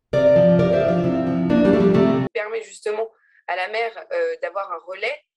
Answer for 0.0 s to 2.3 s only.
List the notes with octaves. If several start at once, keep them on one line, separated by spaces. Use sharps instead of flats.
C3 A#4 D5
F3
C3 A#4 D5
C5 E5
F3
D4 F4
C3 C4 E4
F3
C3 A#3 D4
G3 A#3
F3 A3
G3
C3 A3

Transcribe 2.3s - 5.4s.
permet justement à la mère euh, d'avoir un relais,